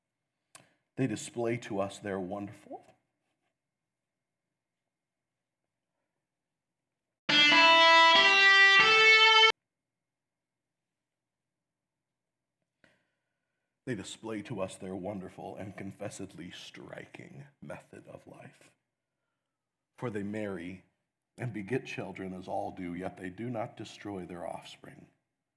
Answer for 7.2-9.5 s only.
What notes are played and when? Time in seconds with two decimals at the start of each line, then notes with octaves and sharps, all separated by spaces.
7.30 D4
7.52 E4
8.16 G4
8.80 A4